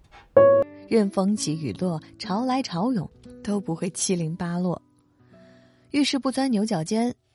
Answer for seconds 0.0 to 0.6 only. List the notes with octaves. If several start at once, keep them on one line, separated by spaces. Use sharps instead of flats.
C#5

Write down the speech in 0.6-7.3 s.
任风起雨落、潮来潮涌，都不会七零八落。遇事不钻牛角尖，